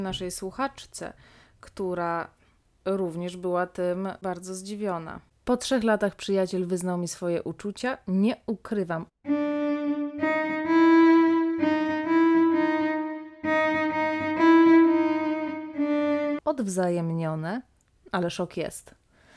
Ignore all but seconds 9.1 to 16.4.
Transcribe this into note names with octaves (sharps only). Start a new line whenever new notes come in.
D4
D#4
E4
D#4
E4
D#4
D#4
D#4
E4
D#4
D4